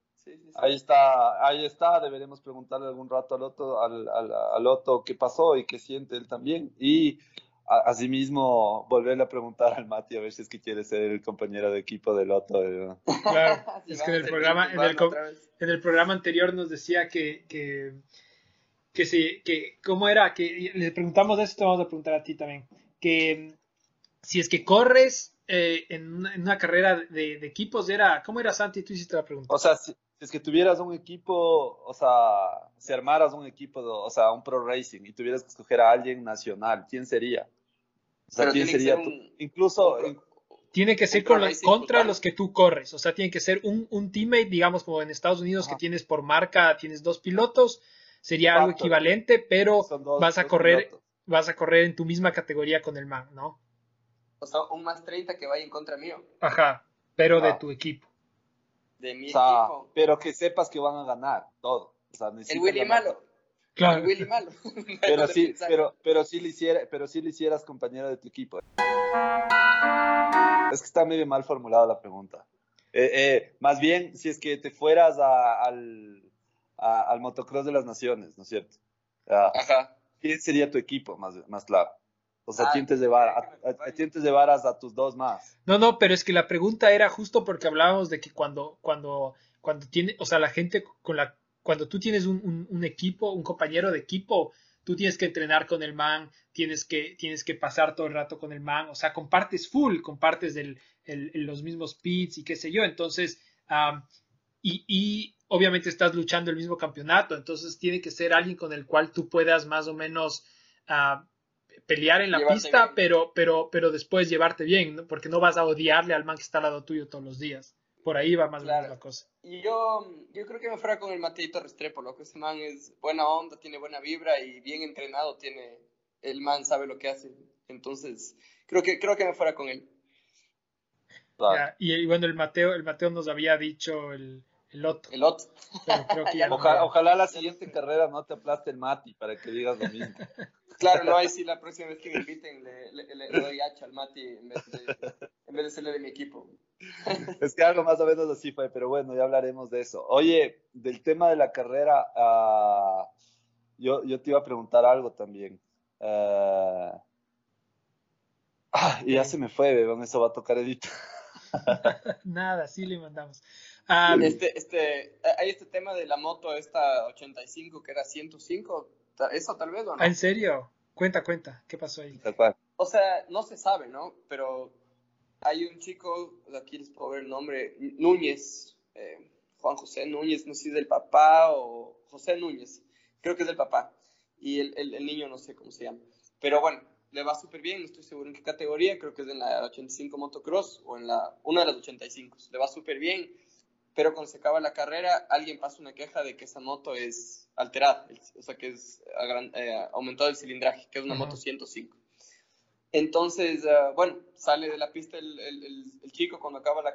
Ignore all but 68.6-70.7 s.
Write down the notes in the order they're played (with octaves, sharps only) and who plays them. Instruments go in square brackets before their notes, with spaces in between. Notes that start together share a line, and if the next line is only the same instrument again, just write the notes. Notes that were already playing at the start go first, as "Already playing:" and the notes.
[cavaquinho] B4 G#5 B5
[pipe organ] A#3
[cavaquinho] B5 [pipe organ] D#6 F6 F#6
[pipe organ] A#3 D4
[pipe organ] D#4 F#4 [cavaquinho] A#5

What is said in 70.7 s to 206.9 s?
Es que está medio mal formulada la pregunta. Eh, eh, más bien, si es que te fueras a- al, a- al motocross de las naciones, ¿no es cierto? Ah, Ajá. ¿Quién sería tu equipo, más, más claro? O sea, Ah, ¿quién te llevar, a, déjame a- a quién te llevaras a tus dos más? No, no, pero es que la pregunta era justo porque hablábamos de que cuando, cuando, cuando tiene, o sea, la gente con la, cuando tú tienes un, un- un equipo, un compañero de equipo, tú tienes que entrenar con el man, tienes que, tienes que pasar todo el rato con el man, o sea, compartes full, compartes el, el- el- los mismos pits y qué sé yo, entonces, am, y, y obviamente estás luchando el mismo campeonato, entonces tiene que ser alguien con el cual tú puedas más o menos ah, pelear en la Llevarte pista, bien. pero, pero, pero después llevarte bien, ¿no? porque no vas a odiarle al man que está al lado tuyo todos los días. Por ahí va más o Claro. menos la cosa. Y yo, yo creo que me fuera con el Mateito Restrepo, loco. Ese man es buena onda, tiene buena vibra y bien entrenado. Tiene, el man sabe lo que hace. Entonces, creo que, creo que me fuera con él. Claro. Ya, y, y bueno, el Mateo, el Mateo nos había dicho el, el Loto. El otro. Pero creo que ya no Ojalá, la siguiente carrera no te aplaste el Mati para que digas lo mismo. Claro, no, ahí sí la próxima vez que me inviten le, le, le- le doy hacha al Mati en vez de, en vez de serle de mi equipo. Es que algo más o menos así fue, pero bueno, ya hablaremos de eso. Oye, del tema de la carrera, ah, yo, yo te iba a preguntar algo también. Ah, ah, y ya se me fue, bebé, eso va a tocar editar. Nada, sí le mandamos. Este, este, hay este tema de la moto esta 85 que era 105, ta- eso tal vez o no. ¿En serio? Cuenta, cuenta. ¿Qué pasó ahí? Tal cual. O sea, no se sabe, ¿no? Pero hay un chico, aquí les puedo ver el nombre, Núñez, eh, Juan José Núñez, no sé si es del papá o José Núñez, creo que es del papá. Y el, el- el niño no sé cómo se llama. Pero bueno, le va súper bien, no estoy seguro en qué categoría, creo que es en la 85 motocross o en la, una de las 85. Le va súper bien, pero cuando se acaba la carrera, alguien pasa una queja de que esa moto es alterada, o sea, que es agran- eh, aumentado el cilindraje, que es una Ajá. moto 105. Entonces, ah, bueno, sale de la pista el, el- el- el chico cuando acaba la